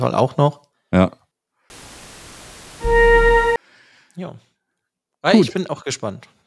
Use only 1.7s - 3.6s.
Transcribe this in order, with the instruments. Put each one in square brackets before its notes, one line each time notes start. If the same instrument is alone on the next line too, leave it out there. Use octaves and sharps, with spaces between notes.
[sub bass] D1 [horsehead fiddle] A#4 A#5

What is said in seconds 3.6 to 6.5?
Ja. Weil ich bin auch gespannt.